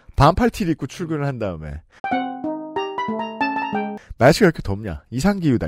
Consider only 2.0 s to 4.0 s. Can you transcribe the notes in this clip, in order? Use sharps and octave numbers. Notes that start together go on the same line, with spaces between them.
G5
C4 F#5
D#4
G4 A#5
B5
A3
A#5
C#4 A5
A5
A#5
G#3 G5